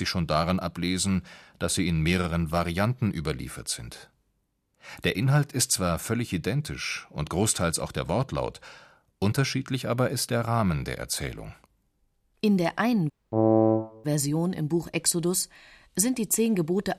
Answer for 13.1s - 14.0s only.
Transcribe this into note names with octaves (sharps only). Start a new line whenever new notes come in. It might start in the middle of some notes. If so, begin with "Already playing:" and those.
A2